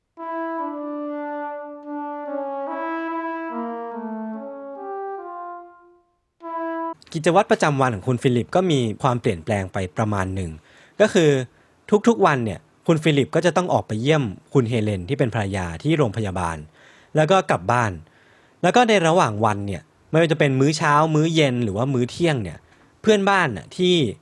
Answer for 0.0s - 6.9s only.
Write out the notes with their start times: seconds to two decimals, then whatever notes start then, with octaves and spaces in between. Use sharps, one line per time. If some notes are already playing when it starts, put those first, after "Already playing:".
0.19 E4
0.60 D4
1.85 D4
2.27 C#4
2.68 E4
3.09 E4
3.51 A#3
3.93 A3
4.34 C#4
4.77 G4
5.18 F4
6.43 E4